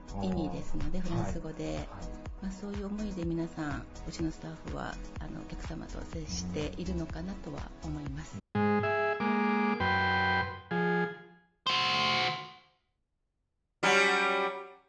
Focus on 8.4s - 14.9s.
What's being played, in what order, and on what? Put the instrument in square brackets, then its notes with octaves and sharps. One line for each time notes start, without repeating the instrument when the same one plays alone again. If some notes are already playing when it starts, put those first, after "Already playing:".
[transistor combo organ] G#2 G#3
G#4 E5
G#3 A#3 D6
F#2 B4 G5 C6
F3 G#4
[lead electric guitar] F#4 C5
[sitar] F#3 G3 C#4